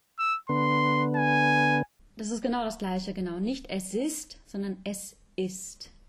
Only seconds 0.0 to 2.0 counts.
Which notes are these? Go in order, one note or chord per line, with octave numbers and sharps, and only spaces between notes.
E6
D3 B3 C6
G#5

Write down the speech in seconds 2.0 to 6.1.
Das ist genau das gleiche, genau. Nicht es ist, sondern es ist.